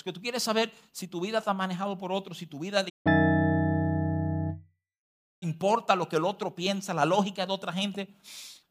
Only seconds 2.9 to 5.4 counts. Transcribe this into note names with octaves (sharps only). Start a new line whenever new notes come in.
F#2 D#3 D#4 E5 G#5 A6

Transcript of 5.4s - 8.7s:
importa lo que el otro piensa, la lógica de otra gente.